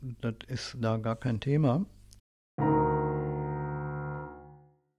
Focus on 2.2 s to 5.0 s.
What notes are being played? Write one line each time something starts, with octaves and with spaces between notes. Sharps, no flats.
D2 D#3 A#5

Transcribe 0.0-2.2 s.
das ist da gar kein Thema.